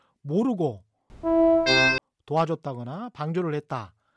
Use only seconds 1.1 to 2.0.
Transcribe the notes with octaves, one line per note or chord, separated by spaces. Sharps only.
E4
C3 C5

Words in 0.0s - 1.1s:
모르고